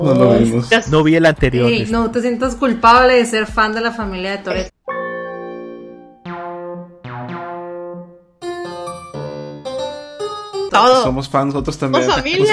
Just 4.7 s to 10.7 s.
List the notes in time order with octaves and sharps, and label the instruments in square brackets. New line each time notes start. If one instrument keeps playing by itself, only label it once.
[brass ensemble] A#1 G5 [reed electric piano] C5 C#6 A6
[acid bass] F3
B2
F3
[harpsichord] F4
F3
D6
D2
C4
D4
G#4
G4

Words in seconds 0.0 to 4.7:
No lo vimos. No vi el anterior. Ey, no te sientas culpable de ser fan de la familia de Toreto.